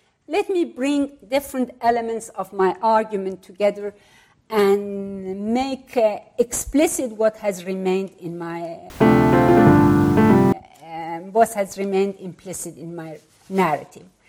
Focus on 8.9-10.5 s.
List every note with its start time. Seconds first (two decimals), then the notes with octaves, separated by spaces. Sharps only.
9.00 D2 C3 F3 A3 D4
9.33 C4 F4
9.48 C4 F4
9.57 A3 D4
9.65 A1 G2 D3 F3
10.17 A3
10.29 C3 F3 G3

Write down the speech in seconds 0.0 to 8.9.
let me bring different elements of my argument together and make uh, explicit what has remained in my